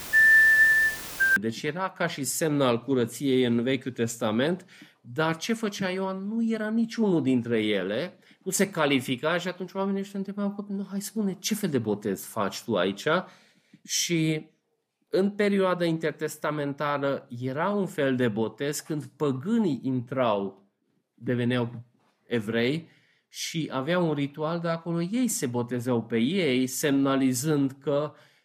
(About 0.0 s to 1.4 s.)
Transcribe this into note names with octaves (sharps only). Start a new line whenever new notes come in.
A6
G6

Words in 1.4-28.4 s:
Deci era ca și semn al curăției în Vechiul Testament, dar ce făcea Ioan nu era niciunul dintre ele, nu se califica și atunci oamenii ăștia întrebau, nu, hai spune, ce fel de botez faci tu aici? Și în perioada intertestamentară era un fel de botez când păgânii intrau, deveneau evrei, și avea un ritual de acolo ei se botezeau pe ei, semnalizând că,